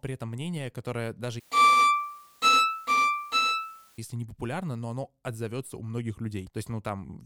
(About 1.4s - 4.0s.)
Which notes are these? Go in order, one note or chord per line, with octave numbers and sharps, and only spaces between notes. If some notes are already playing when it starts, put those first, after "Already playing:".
D6
E6
D6
E6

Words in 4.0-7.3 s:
если не популярно, но оно отзовется у многих людей. То есть, ну там,